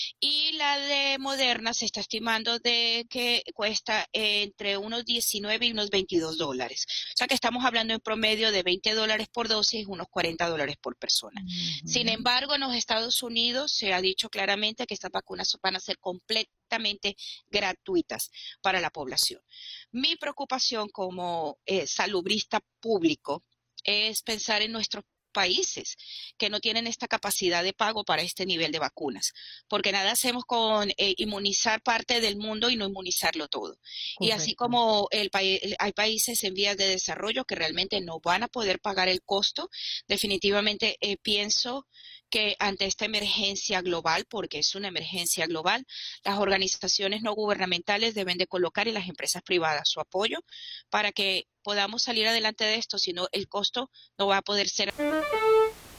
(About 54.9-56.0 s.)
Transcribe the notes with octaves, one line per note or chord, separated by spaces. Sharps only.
D4
D#4
D5
A4